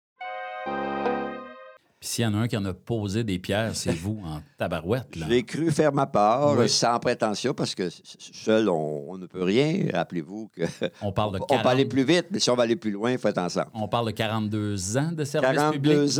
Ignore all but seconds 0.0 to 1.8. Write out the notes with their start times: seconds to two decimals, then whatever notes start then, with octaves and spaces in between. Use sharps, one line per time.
0.21 C5 D#5 F#5
0.66 C#2 G5
1.06 B3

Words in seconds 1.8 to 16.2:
Puis s'il y en a un qui en a posé des pierres, c'est vous, en tabarouette. J'ai cru faire ma part Oui. sans prétention parce que seul, on, on ne peut rien. Rappelez-vous qu'on On parle de peut 40 aller plus vite, mais si on va aller plus loin, il faut être ensemble. On parle de 42 ans de service 42 public?